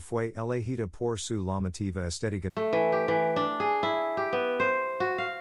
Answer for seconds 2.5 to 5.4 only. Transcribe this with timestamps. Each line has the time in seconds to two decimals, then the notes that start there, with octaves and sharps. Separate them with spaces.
2.57 A3
2.73 E3
2.92 G4
3.08 E3
3.36 D4
3.60 G#4
3.83 E4
4.17 G4
4.33 B3
4.60 C5
5.00 F#4
5.18 F5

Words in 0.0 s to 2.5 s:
fue elegida por su llamativa estética